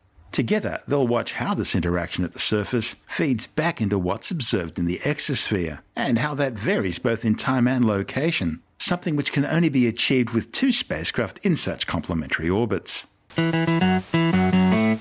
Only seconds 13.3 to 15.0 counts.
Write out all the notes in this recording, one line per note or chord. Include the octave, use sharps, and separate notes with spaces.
E3
E3
E3
F#2 F#3
E3
F#2 F#3
F#2 F#3
A2 A3